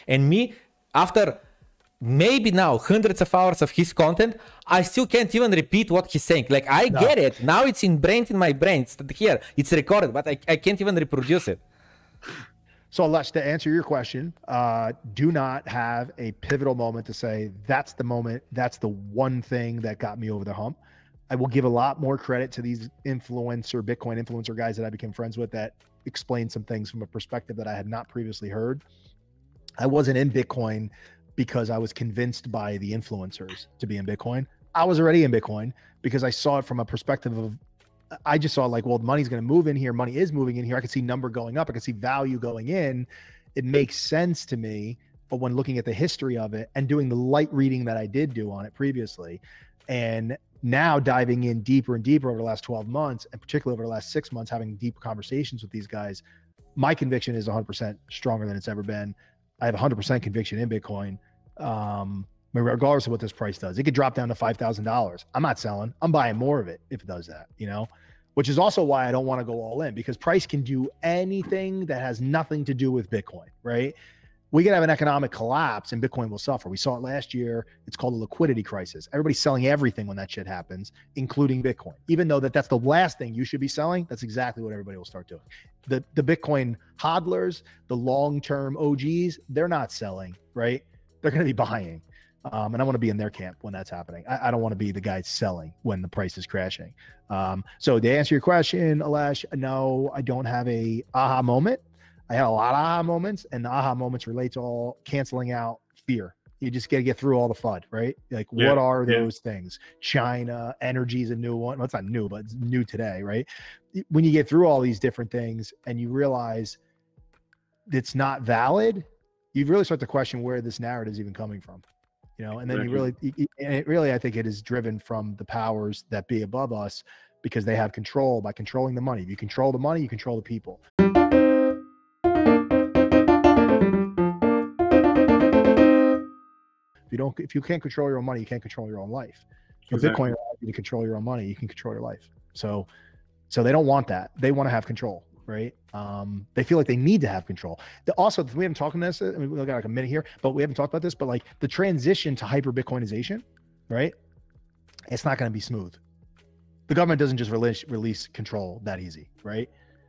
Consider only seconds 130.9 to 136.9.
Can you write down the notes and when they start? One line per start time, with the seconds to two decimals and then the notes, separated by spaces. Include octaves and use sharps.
130.99 G3
131.15 D4 F4
131.31 C4 D#4
132.24 F4
132.35 D#4
132.46 A#3 D4
132.71 C4 D#4
132.95 C4 D#4
133.12 C4 D#4
133.28 D4 F4
133.44 D4 F4
133.56 A#3 D4
133.68 A3 C4
133.81 G3
133.93 G3
134.18 F3
134.42 A#3 D4
134.79 F4
134.91 C4 D#4
135.04 D4 F4
135.15 C4 D#4
135.28 A#3 D4
135.40 C4 D#4
135.53 A3 C4
135.65 A3 C4
135.77 C4 D#4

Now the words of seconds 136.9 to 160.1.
If you don't if you can't control your own money you can't control your own life. If exactly. bitcoin allows you to control your own money you can control your life. So so they don't want that. They want to have control right? Um they feel like they need to have control. The, also we haven't talked about this I mean, we got like a minute here but we haven't talked about this but like the transition to hyper bitcoinization right? It's not going to be smooth the government doesn't just release release control that easy, right?